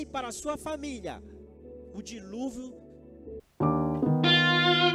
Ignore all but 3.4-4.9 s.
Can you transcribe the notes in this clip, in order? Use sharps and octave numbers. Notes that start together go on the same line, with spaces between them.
D#2 D4 D6
D#3 B3
F4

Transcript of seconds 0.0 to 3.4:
para a sua família, o dilúvio